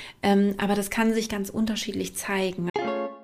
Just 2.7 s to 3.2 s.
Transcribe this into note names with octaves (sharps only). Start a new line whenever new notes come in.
A3 C#4 F4 G#4 C#5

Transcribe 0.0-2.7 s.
Ähm, aber das kann sich ganz unterschiedlich zeigen.